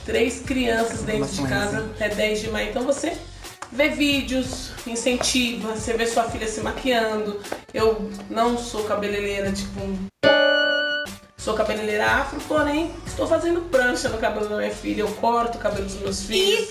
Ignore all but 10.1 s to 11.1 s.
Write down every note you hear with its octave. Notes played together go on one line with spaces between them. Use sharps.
D4 C#5 D#5 G#5 F#6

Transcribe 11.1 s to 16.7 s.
sou cabeleireira afro, porém estou fazendo prancha no cabelo da minha filha. Eu corto o cabelo dos meus filhos.